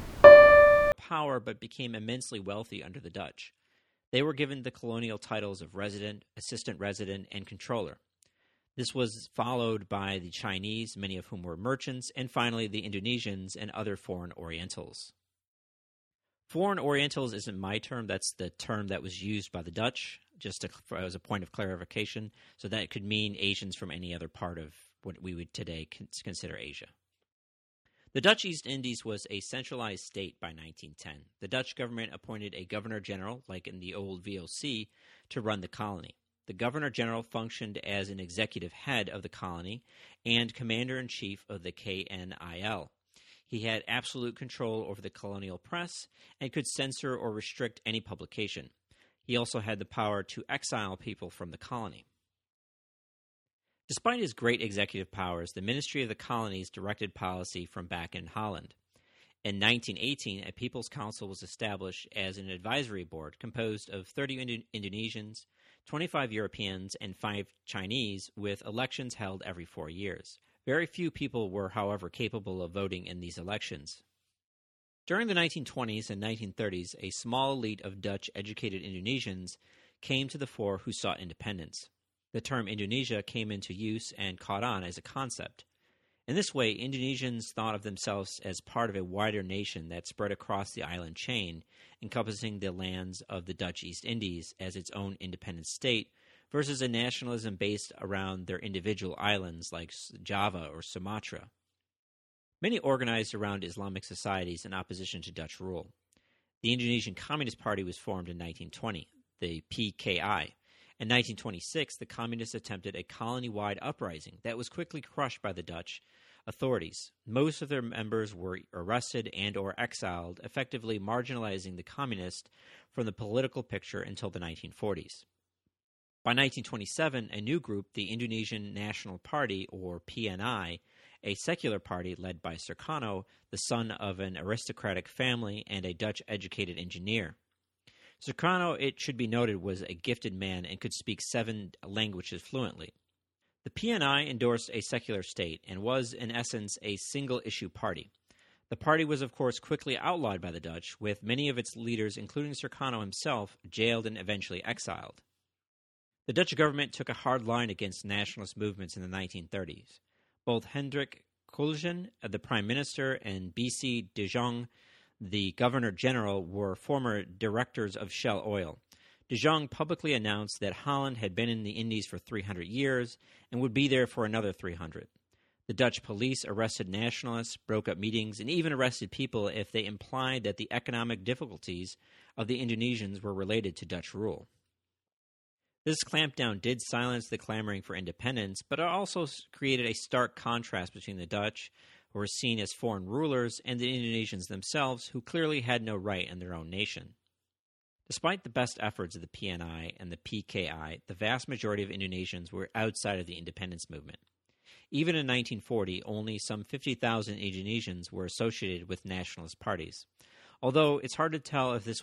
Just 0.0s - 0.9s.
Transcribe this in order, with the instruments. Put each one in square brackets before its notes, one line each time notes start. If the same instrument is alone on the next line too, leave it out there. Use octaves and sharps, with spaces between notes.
[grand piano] D5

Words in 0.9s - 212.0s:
power but became immensely wealthy under the Dutch. They were given the colonial titles of resident, assistant resident, and controller. This was followed by the Chinese, many of whom were merchants, and finally the Indonesians and other foreign Orientals. Foreign Orientals isn't my term, that's the term that was used by the Dutch, just to, as a point of clarification. So that could mean Asians from any other part of what we would today consider Asia. The Dutch East Indies was a centralized state by 1910. The Dutch government appointed a governor general, like in the old VOC, to run the colony. The Governor General functioned as an executive head of the colony and commander in chief of the KNIL. He had absolute control over the colonial press and could censor or restrict any publication. He also had the power to exile people from the colony. Despite his great executive powers, the Ministry of the Colonies directed policy from back in Holland. In 1918, a People's Council was established as an advisory board composed of 30 Indo- Indonesians, 25 Europeans, and 5 Chinese, with elections held every four years. Very few people were, however, capable of voting in these elections. During the 1920s and 1930s, a small elite of Dutch educated Indonesians came to the fore who sought independence. The term Indonesia came into use and caught on as a concept. In this way, Indonesians thought of themselves as part of a wider nation that spread across the island chain, encompassing the lands of the Dutch East Indies as its own independent state, versus a nationalism based around their individual islands like Java or Sumatra. Many organized around Islamic societies in opposition to Dutch rule. The Indonesian Communist Party was formed in 1920, the PKI. In 1926, the communists attempted a colony wide uprising that was quickly crushed by the Dutch authorities. Most of their members were arrested and or exiled, effectively marginalizing the communists from the political picture until the 1940s. By 1927, a new group, the Indonesian National Party, or PNI, a secular party led by Sukarno, the son of an aristocratic family and a Dutch educated engineer, Sukarno, it should be noted, was a gifted man and could speak seven languages fluently. The PNI endorsed a secular state and was, in essence, a single issue party. The party was, of course, quickly outlawed by the Dutch, with many of its leaders, including Sukarno himself, jailed and eventually exiled. The Dutch government took a hard line against nationalist movements in the 1930s. Both Hendrik Colijn, the prime minister, and B.C. de Jong, the Governor General were former directors of Shell Oil. De Jong publicly announced that Holland had been in the Indies for 300 years and would be there for another 300. The Dutch police arrested nationalists, broke up meetings, and even arrested people if they implied that the economic difficulties of the Indonesians were related to Dutch rule. This clampdown did silence the clamoring for independence, but it also created a stark contrast between the Dutch, were seen as foreign rulers, and the Indonesians themselves, who clearly had no right in their own nation. Despite the best efforts of the PNI and the PKI, the vast majority of Indonesians were outside of the independence movement. Even in 1940, only some 50,000 Indonesians were associated with nationalist parties. Although it's hard to tell if this